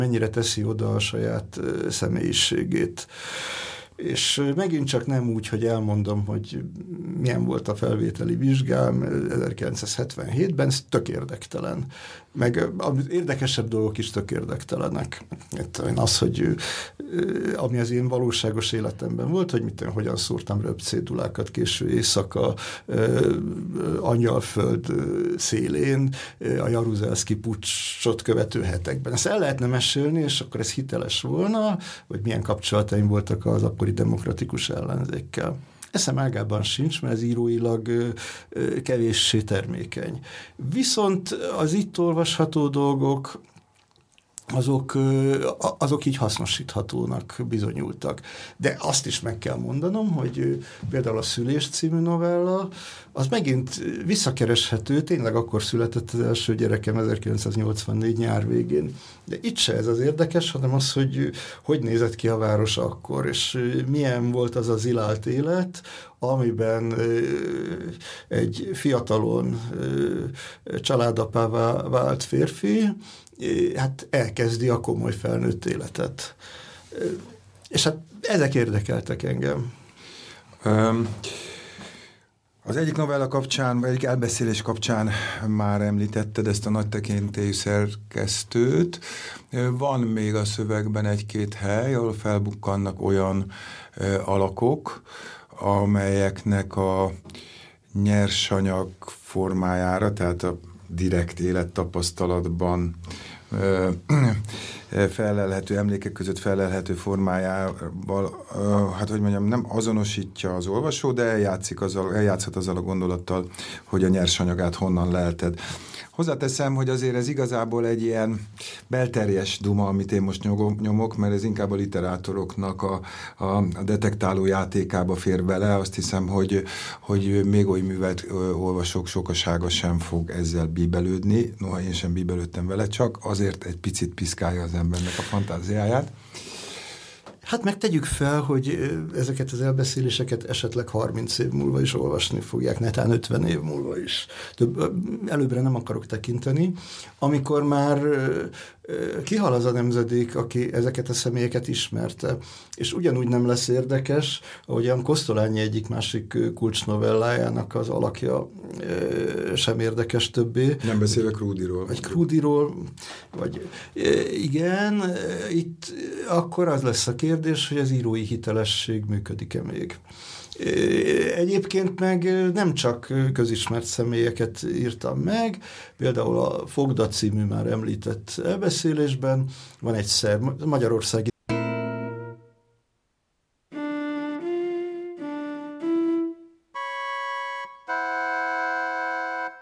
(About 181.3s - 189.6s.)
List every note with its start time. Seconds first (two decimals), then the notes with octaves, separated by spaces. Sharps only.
181.49 A#2 A3 C4 E4 A#4
183.74 D4
184.43 F4
185.20 D4
185.81 E4
186.75 C#5 B5 C#6
187.88 E4 C5 F#5